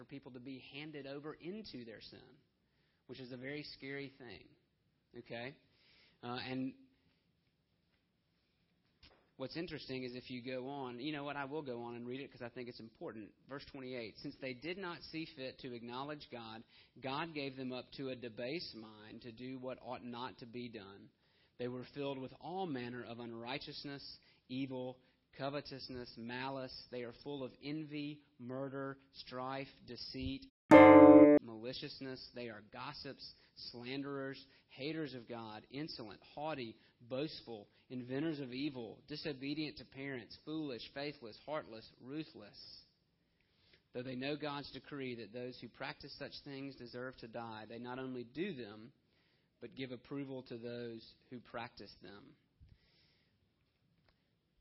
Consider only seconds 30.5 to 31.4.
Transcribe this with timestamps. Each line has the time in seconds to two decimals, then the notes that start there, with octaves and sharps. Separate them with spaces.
30.71 D3 D#4 C5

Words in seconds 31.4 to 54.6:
maliciousness. They are gossips, slanderers, haters of God, insolent, haughty, boastful, inventors of evil, disobedient to parents, foolish, faithless, heartless, ruthless. Though they know God's decree that those who practice such things deserve to die, they not only do them, but give approval to those who practice them.